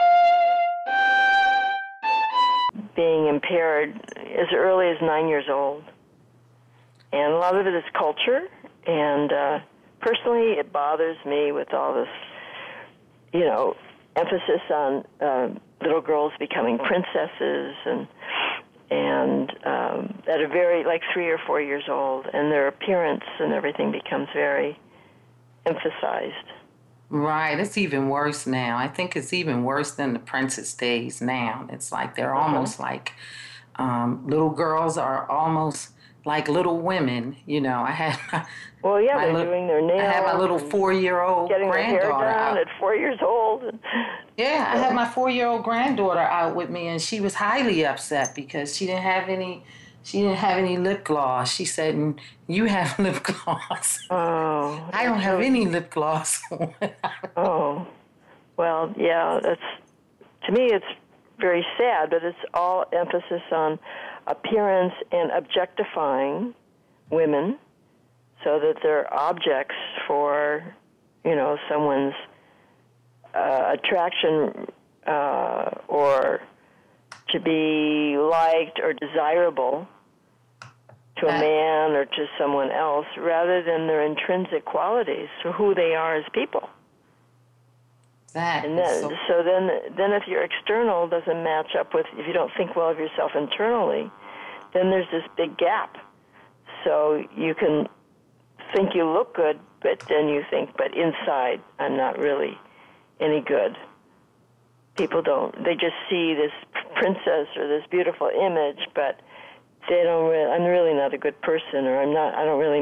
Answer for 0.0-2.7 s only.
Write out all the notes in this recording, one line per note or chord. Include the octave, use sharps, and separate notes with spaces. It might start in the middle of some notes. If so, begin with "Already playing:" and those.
Already playing: F5
G5
A5
B5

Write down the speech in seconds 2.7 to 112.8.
being impaired as early as nine years old. And a lot of it is culture, and uh, personally, it bothers me with all this, you know, emphasis on uh, little girls becoming princesses and and um, at a very like three or four years old, and their appearance and everything becomes very emphasized. Right, it's even worse now. I think it's even worse than the princess days now. It's like they're uh-huh. almost like um, little girls are almost like little women. You know, I had well, yeah, they're doing their nails. I had my little four-year-old getting granddaughter their hair done out. at four years old. Yeah, I had my four-year-old granddaughter out with me, and she was highly upset because she didn't have any. She didn't have any lip gloss. She said, "You have lip gloss." Oh, I don't have any lip gloss. oh, well, yeah. That's to me, it's very sad, but it's all emphasis on appearance and objectifying women so that they're objects for, you know, someone's uh, attraction uh, or to be liked or desirable to a man or to someone else rather than their intrinsic qualities, or who they are as people. That and then, so, so then, then if your external doesn't match up with, if you don't think well of yourself internally, then there's this big gap. So you can think you look good, but then you think, but inside, I'm not really any good. People don't, they just see this princess or this beautiful image, but they don't really, I'm really not a good person or I'm not, I don't really